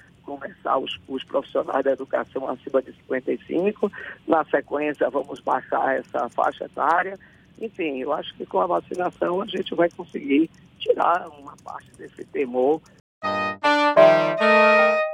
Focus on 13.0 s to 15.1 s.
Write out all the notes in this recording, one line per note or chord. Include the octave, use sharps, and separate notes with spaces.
G2 A#2 D#5
D4
D#3 F3 G3 D5 E5 C6
A3 A#4 D#5
G5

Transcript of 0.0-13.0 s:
começar os, os, profissionais da educação acima de 55. Na sequência, vamos baixar essa faixa etária. Enfim, eu acho que com a vacinação a gente vai conseguir tirar uma parte desse temor